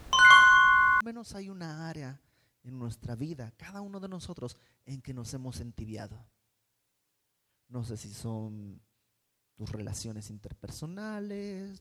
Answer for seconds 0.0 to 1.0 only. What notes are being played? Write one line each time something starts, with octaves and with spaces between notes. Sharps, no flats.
C6
F#6
C7
C#6